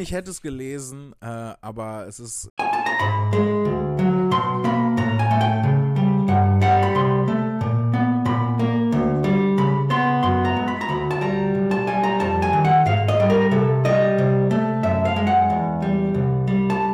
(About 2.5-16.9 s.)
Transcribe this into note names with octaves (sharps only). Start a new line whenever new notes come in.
G#5
A5
A#5
G#2 B5
G#3
D2
F#3
B2 C6
A#3 B5
A2 A#5
G#5
A3
G5
C#3
G3
G2 F#5
G3 F#5
B5
C3 C6
A3
A#2
B3
A#2 B5
A#3
D2
G3
C#3 B5
B3 C6
F#2 C6
A#5
G#3
B5
A#5
D2 B5
A5
G3 A#5
B1
A5
G3 G#5
A#5
F2 A5
G#5
D#3
F#5
G#2 F5
D#5
G3
A#4
C3 A4
G3 D#5
C3
A3
F#2 E5
F5
G#3
F#5
E2
G3
C2
G3
A5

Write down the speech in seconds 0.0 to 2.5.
ich hätte es gelesen, äh, aber es ist,